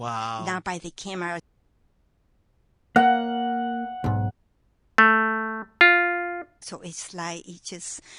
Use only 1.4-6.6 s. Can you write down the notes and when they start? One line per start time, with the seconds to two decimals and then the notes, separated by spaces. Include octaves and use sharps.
2.96 A#3 F#5
4.04 B1 G#2
4.98 A3
5.81 F4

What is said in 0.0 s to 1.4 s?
Wow. Not by the camera.